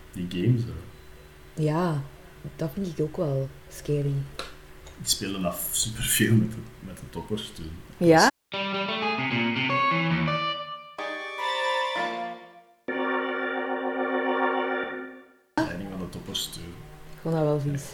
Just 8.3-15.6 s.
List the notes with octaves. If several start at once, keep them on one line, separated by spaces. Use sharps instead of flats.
G3
G3
A3
G#4
C3
A#2
C3
C#5
E3
D#2
D5
D#4 G4 G#4 D5 C#6 D6
C5 A#5 B5 A6
F3 G3 A#3
C4 F#4 A#4 D5